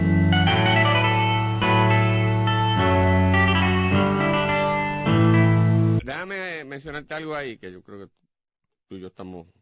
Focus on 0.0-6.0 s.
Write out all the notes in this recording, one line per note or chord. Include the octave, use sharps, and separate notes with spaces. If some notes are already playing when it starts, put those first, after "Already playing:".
Already playing: F#2 E3 A3
F#5
A2 F#3 A3 G5
F#5
E5
D5
B4
A4
A2 F#3 A3 B4
A4
A4
F#2 F#3 A3
G4
G4
E4
F#4
G2 D3 G3
E4
D4
D4
A2 E3 A3
E4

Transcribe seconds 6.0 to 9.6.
Déjame mencionarte algo ahí que yo creo que tú y yo estamos...